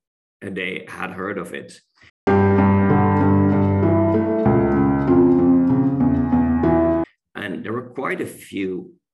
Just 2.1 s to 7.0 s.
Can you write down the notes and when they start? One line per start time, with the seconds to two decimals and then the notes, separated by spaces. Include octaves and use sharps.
2.27 G2 G4
2.58 G2
2.90 D3
3.21 G2
3.52 G2
3.83 E3
4.14 A3
4.45 C#2
4.76 C#3
5.07 F2 F4
5.39 F2
5.69 C#3
6.00 E2
6.32 E2
6.63 E3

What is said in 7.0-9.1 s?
and there were quite a few